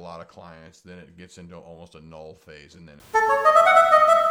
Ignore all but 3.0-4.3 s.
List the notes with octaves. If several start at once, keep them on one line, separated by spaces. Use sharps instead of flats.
A4
C#5
D#5
E5
F#5
E5
D#5
E5